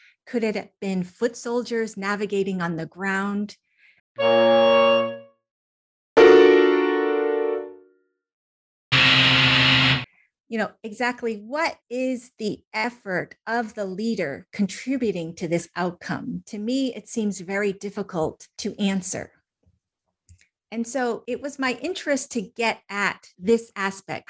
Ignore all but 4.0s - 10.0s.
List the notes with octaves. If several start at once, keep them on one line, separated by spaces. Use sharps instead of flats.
A#2 C#5
D4 F4 F#4 A4 A#4 D5
C2 B2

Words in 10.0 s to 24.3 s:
You know, exactly what is the effort of the leader contributing to this outcome? To me, it seems very difficult to answer. And so it was my interest to get at this aspect.